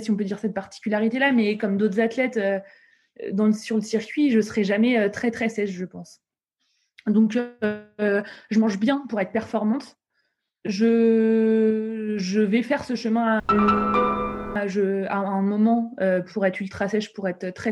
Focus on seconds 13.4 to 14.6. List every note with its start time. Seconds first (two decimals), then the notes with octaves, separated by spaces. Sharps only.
13.49 G#3 E6
13.59 D6
13.68 E6
13.93 B3 D6